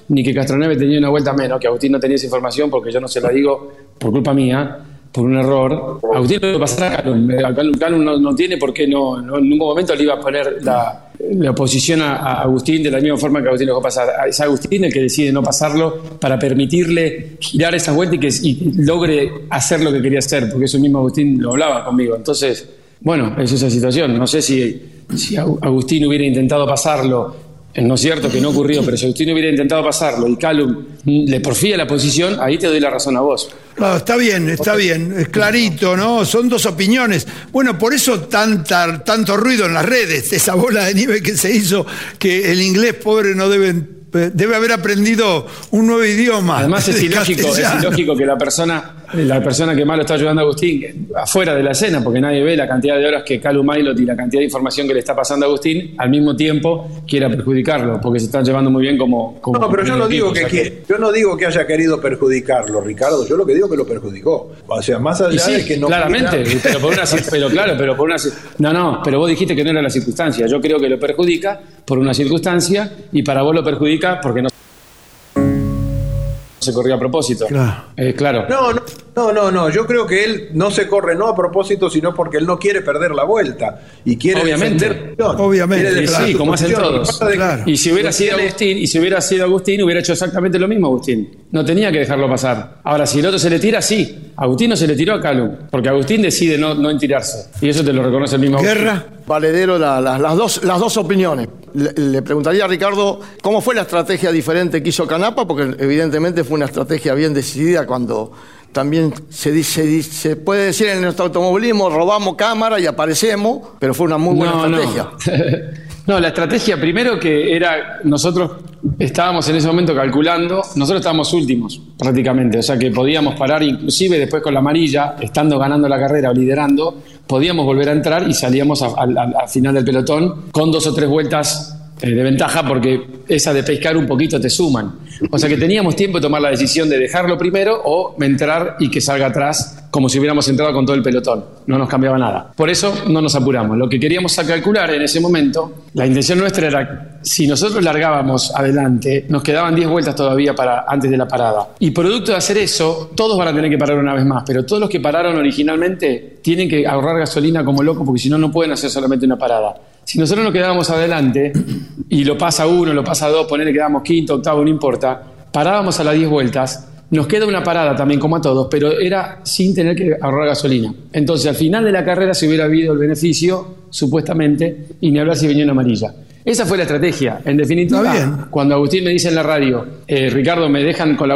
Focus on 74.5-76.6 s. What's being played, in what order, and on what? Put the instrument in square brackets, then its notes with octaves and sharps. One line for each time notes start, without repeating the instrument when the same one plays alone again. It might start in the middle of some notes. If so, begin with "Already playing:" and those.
[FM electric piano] G1 G#2 C#3 C#5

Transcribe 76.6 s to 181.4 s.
se corrió a propósito. Claro. Eh, claro. No, no, no, no, no. Yo creo que él no se corre no a propósito, sino porque él no quiere perder la vuelta y quiere Obviamente. defender. Obviamente, Quiere Y sí, como hacen todos. Claro. Y si hubiera sido Agustín, y si hubiera sido Agustín, hubiera hecho exactamente lo mismo Agustín. No tenía que dejarlo pasar. Ahora, si el otro se le tira, sí. Agustín no se le tiró a Calum, porque Agustín decide no, no tirarse. Y eso te lo reconoce el mismo Agustín. Guerra. Valedero la- la- las, dos, las dos opiniones. Le, le preguntaría a Ricardo cómo fue la estrategia diferente que hizo Canapa, porque evidentemente fue una estrategia bien decidida cuando también se, dice, puede decir en nuestro automovilismo, robamos cámara y aparecemos, pero fue una muy buena no, estrategia. No. No, la estrategia primero que era, nosotros estábamos en ese momento calculando, nosotros estábamos últimos prácticamente, o sea que podíamos parar inclusive después con la amarilla, estando ganando la carrera o liderando, podíamos volver a entrar y salíamos al final del pelotón con dos o tres vueltas eh, de ventaja porque esa de pescar un poquito te suman. O sea que teníamos tiempo de tomar la decisión de dejarlo primero o entrar y que salga atrás como si hubiéramos entrado con todo el pelotón. No nos cambiaba nada. Por eso no nos apuramos. Lo que queríamos calcular en ese momento, la intención nuestra era, si nosotros largábamos adelante, nos quedaban 10 vueltas todavía para, antes de la parada. Y producto de hacer eso, todos van a tener que parar una vez más, pero todos los que pararon originalmente tienen que ahorrar gasolina como locos porque si no, no pueden hacer solamente una parada. Si nosotros nos quedábamos adelante y lo pasa uno, lo pasa dos, ponerle que quedamos quinto, octavo, no importa, parábamos a las 10 vueltas, nos queda una parada también como a todos, pero era sin tener que ahorrar gasolina. Entonces al final de la carrera se hubiera habido el beneficio, supuestamente, y ni hablar si venía una amarilla. Esa fue la estrategia. En definitiva, cuando Agustín me dice en la radio, eh, Ricardo, me dejan con la